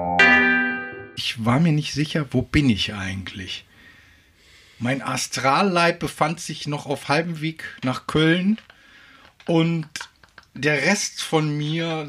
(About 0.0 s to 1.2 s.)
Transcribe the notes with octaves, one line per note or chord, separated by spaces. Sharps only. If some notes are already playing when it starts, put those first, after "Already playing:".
Already playing: F2
B3 G4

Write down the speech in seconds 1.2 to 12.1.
ich war mir nicht sicher, wo bin ich eigentlich? Mein Astralleib befand sich noch auf halbem Weg nach Köln und der Rest von mir